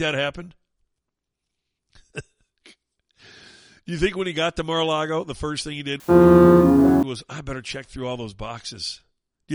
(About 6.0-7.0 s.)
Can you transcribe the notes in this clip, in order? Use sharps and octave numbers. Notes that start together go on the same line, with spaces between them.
E2 F3
E2
E2
C#3
E3
F#3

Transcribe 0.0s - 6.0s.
that happened? you think when he got to Mar-a-Lago, the first thing he did